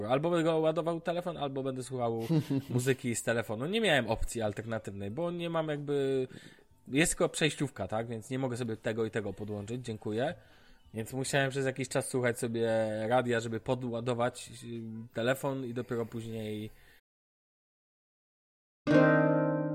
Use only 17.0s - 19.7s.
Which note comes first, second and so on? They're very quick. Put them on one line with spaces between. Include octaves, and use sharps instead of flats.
D4 D#3 C4